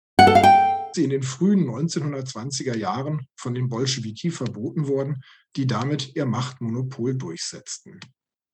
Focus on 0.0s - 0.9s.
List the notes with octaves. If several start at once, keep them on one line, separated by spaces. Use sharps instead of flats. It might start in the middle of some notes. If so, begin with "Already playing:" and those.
F#5
A4
F5
G5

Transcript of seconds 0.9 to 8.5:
sie in den frühen 1920er Jahren von den Bolschewiki verboten worden, die damit ihr Machtmonopol durchsetzten.